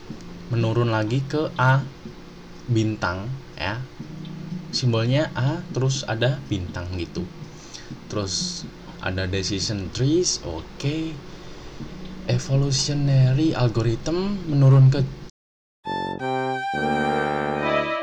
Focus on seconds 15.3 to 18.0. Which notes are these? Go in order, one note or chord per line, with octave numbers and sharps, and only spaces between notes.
F#1 A5
C3 G5
D2 A#3
E4 D5 D#5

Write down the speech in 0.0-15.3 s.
menurun lagi ke A bintang ya simbolnya A terus ada bintang gitu terus ada decision trees oke okay. evolutionary algorithm menurun ke